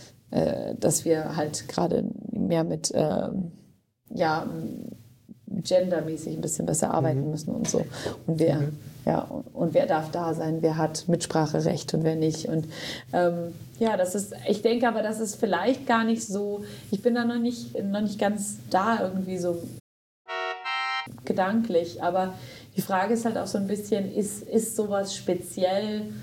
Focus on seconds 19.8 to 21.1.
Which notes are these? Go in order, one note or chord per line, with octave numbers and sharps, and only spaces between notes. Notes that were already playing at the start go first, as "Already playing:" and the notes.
F#4 A#4 E5
G5 A#5 C6 E6